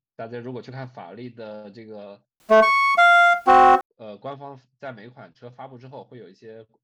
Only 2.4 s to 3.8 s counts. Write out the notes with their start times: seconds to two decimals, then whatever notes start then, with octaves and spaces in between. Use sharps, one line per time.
2.50 A3
2.62 C#6
2.98 F5
3.47 C4 F#4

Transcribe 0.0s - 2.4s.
大家如果去看法拉利的这个